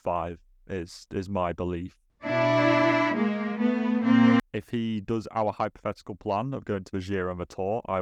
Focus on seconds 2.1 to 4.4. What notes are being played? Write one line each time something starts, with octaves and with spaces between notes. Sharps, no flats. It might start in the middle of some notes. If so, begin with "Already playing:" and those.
B2 D4 E4
G#3 A#3
A3 B3
A#2 A#3 C4